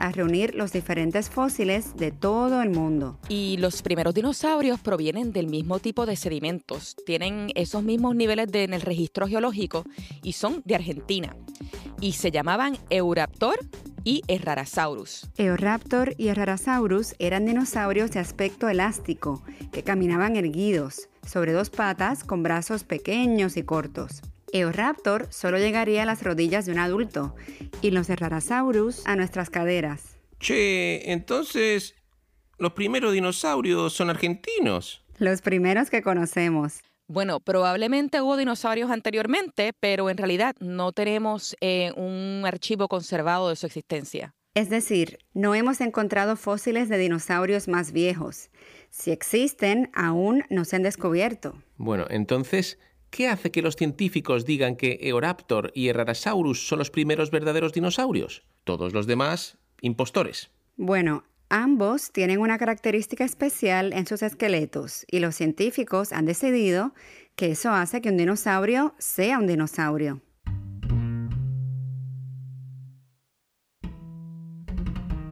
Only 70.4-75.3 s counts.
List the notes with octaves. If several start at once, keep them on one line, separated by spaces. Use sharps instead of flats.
G2
A2
A#2
C3
E3
F#3
F3
E3
F3
D#3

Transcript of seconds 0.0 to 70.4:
a reunir los diferentes fósiles de todo el mundo. Y los primeros dinosaurios provienen del mismo tipo de sedimentos, tienen esos mismos niveles en el registro geológico y son de Argentina. Y se llamaban Euraptor y Errarasaurus. Eoraptor y Errarasaurus eran dinosaurios de aspecto elástico que caminaban erguidos sobre dos patas con brazos pequeños y cortos. Eoraptor solo llegaría a las rodillas de un adulto y los Errarasaurus a nuestras caderas. Che, entonces, los primeros dinosaurios son argentinos. Los primeros que conocemos. Bueno, probablemente hubo dinosaurios anteriormente, pero en realidad no tenemos eh, un archivo conservado de su existencia. Es decir, no hemos encontrado fósiles de dinosaurios más viejos. Si existen, aún no se han descubierto. Bueno, entonces, ¿qué hace que los científicos digan que Eoraptor y Errarasaurus son los primeros verdaderos dinosaurios? Todos los demás, impostores. Bueno, ambos tienen una característica especial en sus esqueletos y los científicos han decidido que eso hace que un dinosaurio sea un dinosaurio.